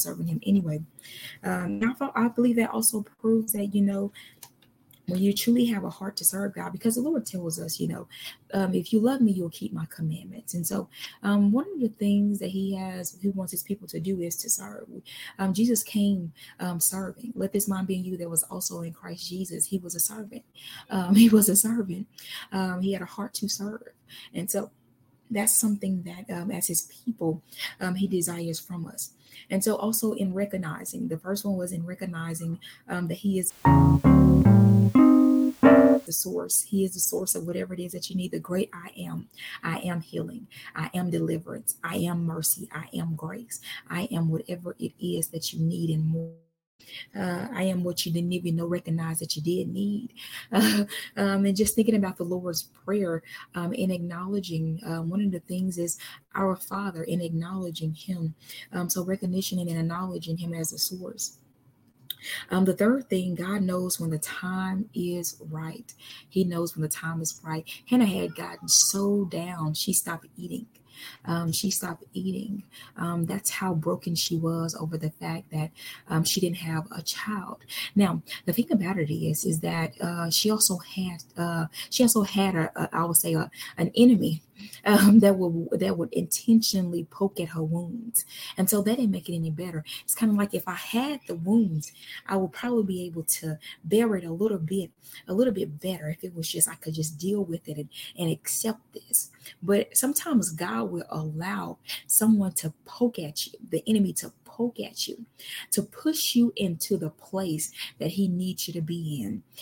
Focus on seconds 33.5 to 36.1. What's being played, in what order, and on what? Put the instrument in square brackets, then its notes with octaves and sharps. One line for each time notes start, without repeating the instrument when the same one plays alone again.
[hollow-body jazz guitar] E2 C#3 A#5
D2 F#3 C4
A2 G3
C4 D#4
C4 C#4 A#4 D5 E5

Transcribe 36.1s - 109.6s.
the source. He is the source of whatever it is that you need. The great i am i am healing. I am deliverance. I am mercy. I am grace. I am whatever it is that you need and more uh, I am what you didn't even know, recognize that you did need. Uh, um, and just thinking about the Lord's Prayer um, and acknowledging um, one of the things is our Father and acknowledging Him. Um, so, recognition and acknowledging Him as a source. Um, the third thing, God knows when the time is right. He knows when the time is right. Hannah had gotten so down, she stopped eating. Um, she stopped eating. Um, that's how broken she was over the fact that um, she didn't have a child. Now, the thing about it is, is that uh, she also had, uh, she also had a, a I would say, a, an enemy um, that would that would intentionally poke at her wounds, and so that didn't make it any better. It's kind of like if I had the wounds, I would probably be able to bear it a little bit, a little bit better if it was just I could just deal with it and, and accept this. But sometimes God will allow someone to poke at you, the enemy to poke at you, to push you into the place that He needs you to be in.